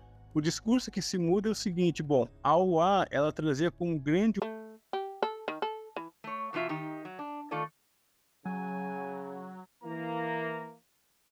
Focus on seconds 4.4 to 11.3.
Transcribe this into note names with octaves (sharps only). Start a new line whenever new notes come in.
A3
G4
A4
D#3
A4
E3
A3 C#5
E2 B2 D3 F4 E5
D#3 D#4 G4
F#3
D4
D#3 A3 F4 A4 D5
C#3 F#3 G#5
E3 A#3 A#5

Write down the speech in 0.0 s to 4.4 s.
O discurso que se muda é o seguinte: bom, a OA ela trazia como grande